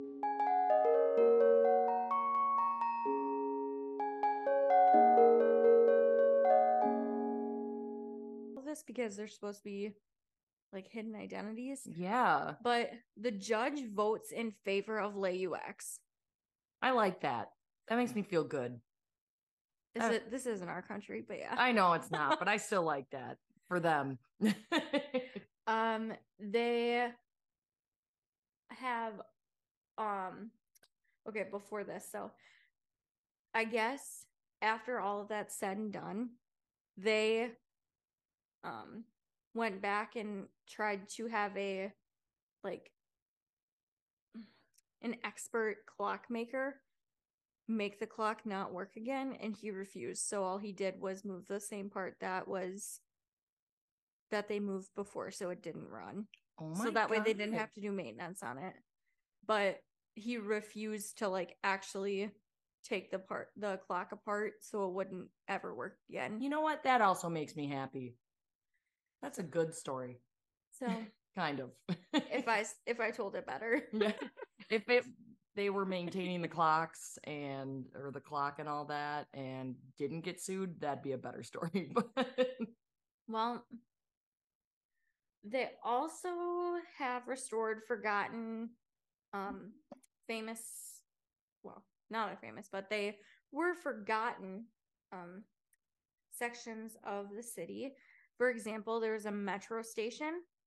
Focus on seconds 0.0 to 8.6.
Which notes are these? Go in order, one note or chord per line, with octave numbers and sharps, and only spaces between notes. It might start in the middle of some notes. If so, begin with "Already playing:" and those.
Already playing: C#4 G#4
G#5
G#5
F#5
D#5
A#4
C#5
A#3 F#4 A#4
C#5
F#5
A#5
C#6
C#6
A#5
A#5
C#4 G#4
G#5
G#5
C#5
F#5
F#5
A#3 D#4 G#4 D#5
A#4
C#5
A#4
C#5
C#5
F#5
D#5
A#3 C#4 G#4 G#5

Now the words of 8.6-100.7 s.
of this because they're supposed to be like hidden identities, Yeah, but the judge votes in favor of Les UX. I like that. That makes me feel good. This, Uh, is, this isn't our country, but yeah. I know it's not, but I still like that for them. um they have um okay before this so i guess after all of that said and done they um went back and tried to have a like an expert clockmaker make the clock not work again and he refused. So all he did was move the same part that was that they moved before so it didn't run. Oh so that way they didn't have to do maintenance on it. But he refused to like actually take the part the clock apart so it wouldn't ever work again You know what? That also makes me happy. That's a good story, so kind of. if i if i told it better Yeah. if it they were maintaining the clocks and or the clock and all that and didn't get sued, that'd be a better story. But well they also have restored forgotten um famous well not famous but they were forgotten um sections of the city for example there's a metro station